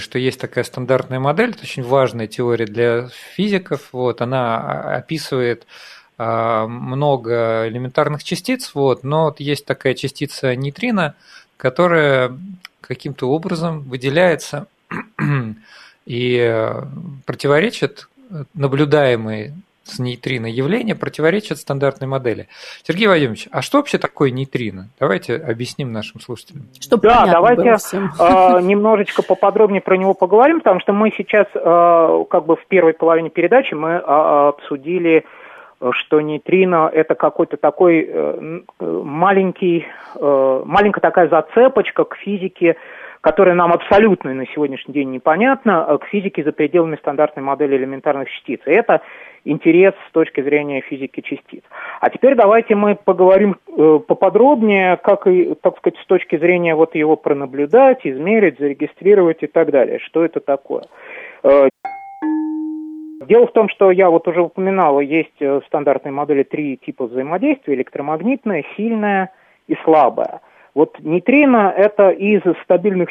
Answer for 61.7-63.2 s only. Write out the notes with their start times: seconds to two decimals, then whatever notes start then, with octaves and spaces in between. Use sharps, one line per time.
61.85 G5
62.22 D#4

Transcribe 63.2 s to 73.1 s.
дело в том, что я вот уже упоминал, есть э, в стандартной модели три типа взаимодействия, электромагнитное, сильное и слабое. Вот нейтрино– это из стабильных